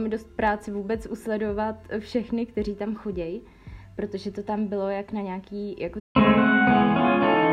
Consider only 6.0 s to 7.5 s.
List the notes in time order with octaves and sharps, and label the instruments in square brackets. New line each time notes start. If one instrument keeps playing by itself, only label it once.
[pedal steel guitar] G#3 A3 C4
F#5
E3 G#3 B3
C#4 F4
E3 D#4 A4